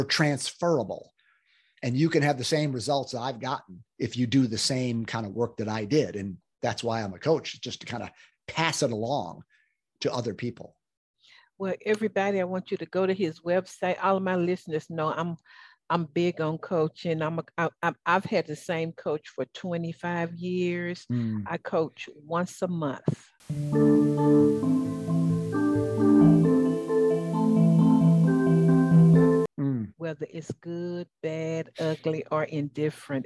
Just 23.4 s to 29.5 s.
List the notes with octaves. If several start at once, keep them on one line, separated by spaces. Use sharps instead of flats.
D3
A3 D4 A4
D3
A3 D4 A4
A2
E3 C4
A2
E3 C4
A2
A3 D4 G4
A2
A3 D4 G4
E3
C4 A4
E3
C4 A4
E3
A3 C4
E3
A3 C4
E3
C4 G4
E3
C4 G4
E3
C4 A4